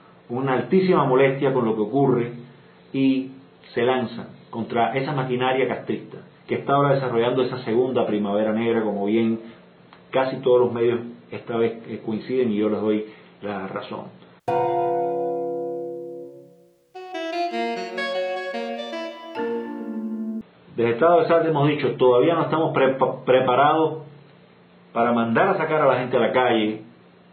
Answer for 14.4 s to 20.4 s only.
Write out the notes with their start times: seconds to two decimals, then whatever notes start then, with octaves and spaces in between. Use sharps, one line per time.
14.48 C#3 F3 B4 F5 F#5 A#5
16.95 F#4
17.14 E4
17.32 F4
17.52 A#3
17.76 F#3
17.98 C#5
18.15 F#4
18.36 C#5
18.54 A#3
18.78 D5
18.92 E4
19.35 A#3 C#4 D4 F4 A#4 A5
19.80 A3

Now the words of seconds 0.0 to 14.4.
una altísima molestia con lo que ocurre, y se lanzan contra esa maquinaria castrista que está ahora desarrollando esa segunda primavera negra, como bien casi todos los medios esta vez eh, coinciden y yo les doy la razón.